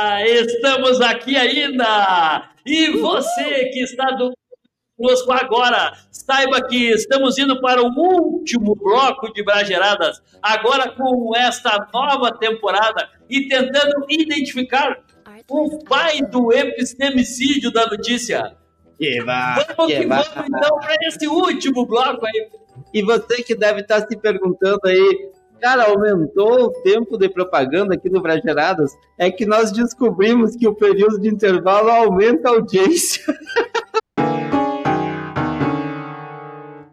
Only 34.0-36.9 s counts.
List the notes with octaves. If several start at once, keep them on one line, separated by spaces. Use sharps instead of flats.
D3 E3 A#3
C#4 D4 G#4
F#2 D#3 G#4 G5
E2 D#3
D3 D#3 C#4